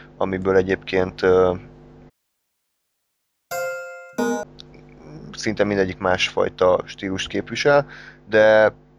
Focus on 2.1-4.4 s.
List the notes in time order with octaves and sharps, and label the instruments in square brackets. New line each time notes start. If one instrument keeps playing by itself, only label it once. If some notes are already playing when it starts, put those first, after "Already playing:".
[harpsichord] C5 F5
[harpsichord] G#3 [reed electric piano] B3 A#4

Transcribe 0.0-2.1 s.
amiből egyébként